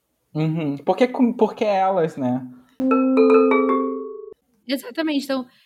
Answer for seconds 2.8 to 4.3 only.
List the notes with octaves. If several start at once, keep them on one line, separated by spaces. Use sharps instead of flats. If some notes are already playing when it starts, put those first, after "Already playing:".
Already playing: C4
A#4
A4
A4
A#4
G#4
G4